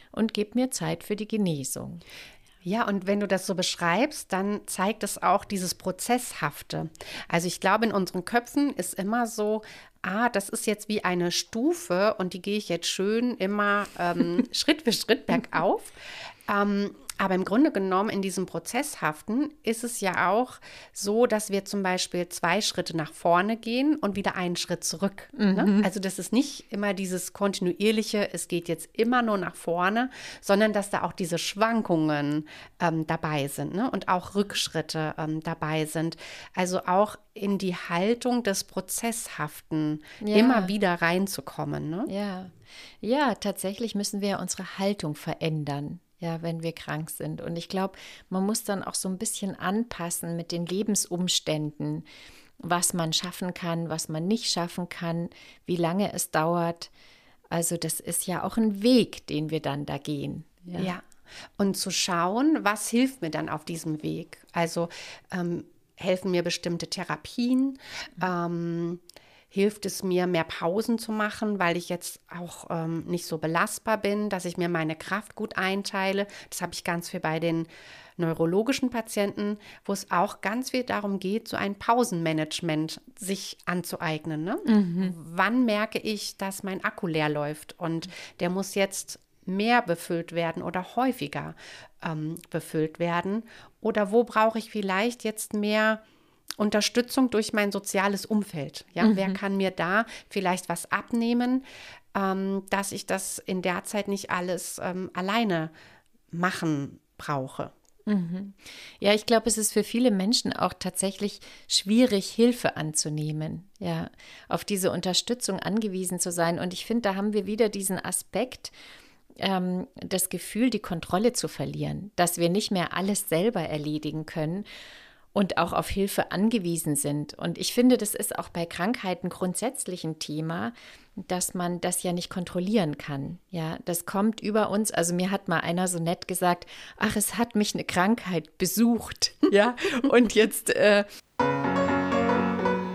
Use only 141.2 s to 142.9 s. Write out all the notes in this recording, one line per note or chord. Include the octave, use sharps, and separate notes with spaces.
C#3 B4
F#2
C#5
F#2
A#3 C#5
B4
F#3
F#3
B4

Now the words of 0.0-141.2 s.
und gebe mir Zeit für die Genesung. Ja, und wenn du das so beschreibst, dann zeigt es auch dieses Prozesshafte. Also ich glaube, in unseren Köpfen ist immer so, ah, das ist jetzt wie eine Stufe und die gehe ich jetzt schön immer ähm, Schritt für Schritt bergauf. Ähm, aber im Grunde genommen in diesem Prozesshaften ist es ja auch so, dass wir zum Beispiel zwei Schritte nach vorne gehen und wieder einen Schritt zurück. Ne? Mhm. Ne? Also das ist nicht immer dieses kontinuierliche, es geht jetzt immer nur nach vorne, sondern dass da auch diese Schwankungen ähm, dabei sind ne? und auch Rückschritte ähm, dabei sind. Also auch in die Haltung des Prozesshaften ja. immer wieder reinzukommen. Ne? Ja. ja, tatsächlich müssen wir unsere Haltung verändern ja, wenn wir krank sind. Und ich glaube, man muss dann auch so ein bisschen anpassen mit den Lebensumständen, was man schaffen kann, was man nicht schaffen kann, wie lange es dauert. Also das ist ja auch ein Weg, den wir dann da gehen. Ja. ja. Und zu schauen, was hilft mir dann auf diesem Weg. Also ähm, helfen mir bestimmte Therapien. Ähm, hilft es mir, mehr Pausen zu machen, weil ich jetzt auch ähm, nicht so belastbar bin, dass ich mir meine Kraft gut einteile. Das habe ich ganz viel bei den neurologischen Patienten, wo es auch ganz viel darum geht, so ein Pausenmanagement sich anzueignen. Ne? Mhm. Wann merke ich, dass mein Akku leer läuft und der muss jetzt mehr befüllt werden oder häufiger ähm, befüllt werden? Oder wo brauche ich vielleicht jetzt mehr Unterstützung durch mein soziales Umfeld. Ja, mhm. wer kann mir da vielleicht was abnehmen, ähm, dass ich das in der Zeit nicht alles ähm, alleine machen brauche? Mhm. Ja, ich glaube, es ist für viele Menschen auch tatsächlich schwierig, Hilfe anzunehmen, ja, auf diese Unterstützung angewiesen zu sein. Und ich finde, da haben wir wieder diesen Aspekt, ähm, das Gefühl, die Kontrolle zu verlieren, dass wir nicht mehr alles selber erledigen können und auch auf Hilfe angewiesen sind. Und ich finde, das ist auch bei Krankheiten grundsätzlich ein Thema, dass man das ja nicht kontrollieren kann. Ja, das kommt über uns. Also mir hat mal einer so nett gesagt, ach, es hat mich eine Krankheit besucht. Ja, und jetzt äh,